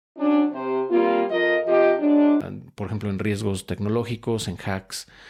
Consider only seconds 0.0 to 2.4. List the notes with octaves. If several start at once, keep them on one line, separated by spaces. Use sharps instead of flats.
F#3 C#4 D4
C3 C5
G3 A#3 C4 F4
F2 F3 A#4 D#5
C3 F3 G4 D#5
F#3 G#3 D4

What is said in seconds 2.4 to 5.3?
por ejemplo, en riesgos tecnológicos, en hacks,